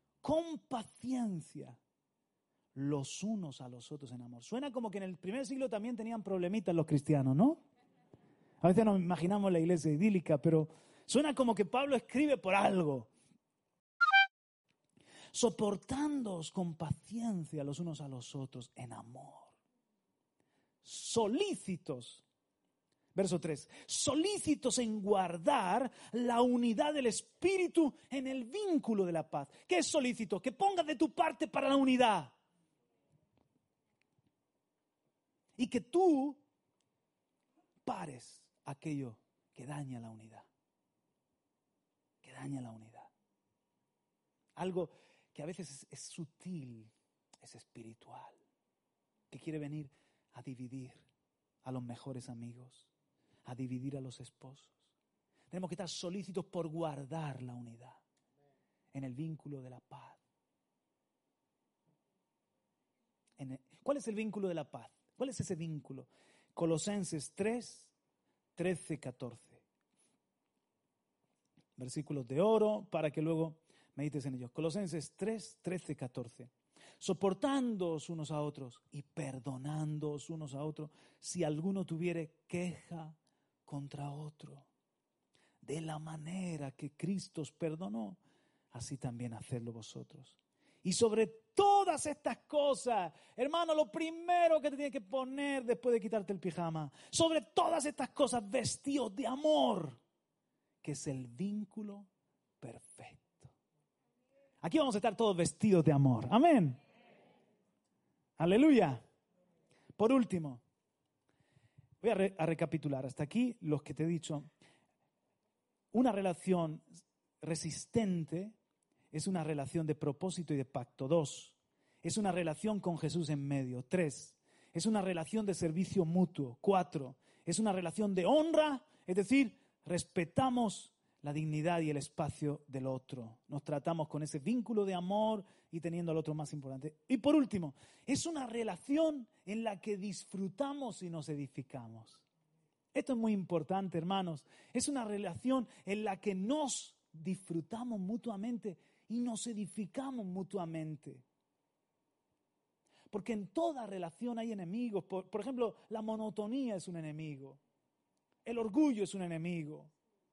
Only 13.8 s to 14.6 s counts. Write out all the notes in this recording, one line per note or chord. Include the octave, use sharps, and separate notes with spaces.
F6
D#6
G5